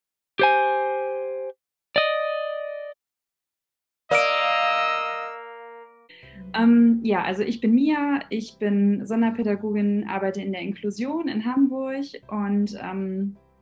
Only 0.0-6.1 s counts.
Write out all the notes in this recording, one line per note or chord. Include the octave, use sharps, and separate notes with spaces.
G4 C5 G#5
D5 D#5
A#3 D5 D#5 E6 D7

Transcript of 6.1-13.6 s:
Ähm, ja, also ich bin Mia, ich bin Sonderpädagogin, arbeite in der Inklusion in Hamburg und ähm,